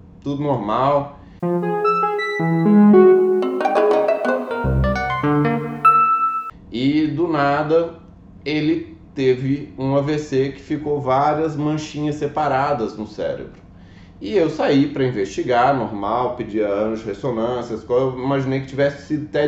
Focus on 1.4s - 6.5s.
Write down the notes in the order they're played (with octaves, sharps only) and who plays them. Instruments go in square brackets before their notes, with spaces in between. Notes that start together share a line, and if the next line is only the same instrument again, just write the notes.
[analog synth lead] F3
G#4
E6
G#4
B6
E3
G#3
F#4
[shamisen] C4
D#4 G5
E4 G#4 D#5
C#3 D#4
E5
B3 C5
[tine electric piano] A#4
C2
D5
F#5
C6
D3
A#3
[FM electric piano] E6